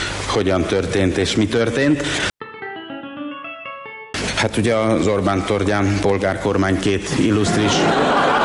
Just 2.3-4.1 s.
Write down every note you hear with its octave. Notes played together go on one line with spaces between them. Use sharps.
A4
A4
G4
E4
C#4
C#4
D4
C#5
E5
C#5
A4